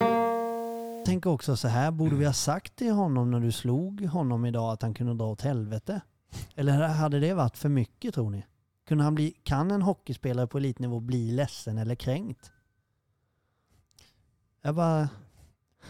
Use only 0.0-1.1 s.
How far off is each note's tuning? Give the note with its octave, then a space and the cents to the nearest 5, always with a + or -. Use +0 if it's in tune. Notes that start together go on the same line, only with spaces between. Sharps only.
A#3 -15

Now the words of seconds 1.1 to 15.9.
tänker också så här, borde vi ha sagt till honom när du slog honom idag att han kunde dra åt helvete? Eller hade det varit för mycket tror ni? Kunde han bli, kan en hockeyspelare på elitnivå bli ledsen eller kränkt? Jag bara,